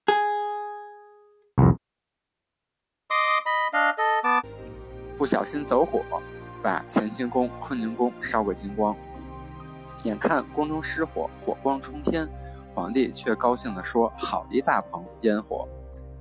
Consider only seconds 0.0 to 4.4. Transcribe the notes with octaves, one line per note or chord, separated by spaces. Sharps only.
G#4
C2 F2
D#5 C6 D6 D#6
D#5 B5
D4 D#5 F5
A4 D#5
B3 A5 D6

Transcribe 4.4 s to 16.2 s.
不小心走火，把乾清宫、坤宁宫烧个精光。眼看宫中失火，火光冲天。皇帝却高兴地说：“好一大棚烟火！”